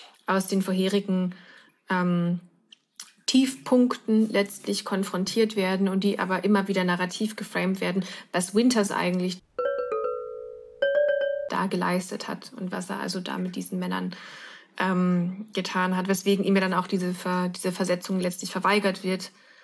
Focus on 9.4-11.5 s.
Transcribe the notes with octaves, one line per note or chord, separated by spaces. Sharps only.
B4
C#5
B4
A4
B4
C#5
D5
C#5
C#5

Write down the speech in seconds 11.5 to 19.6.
da geleistet hat und was er also da mit diesen Männern ähm, getan hat, weswegen ihm ja dann auch diese, Ver diese Versetzung letztlich verweigert wird,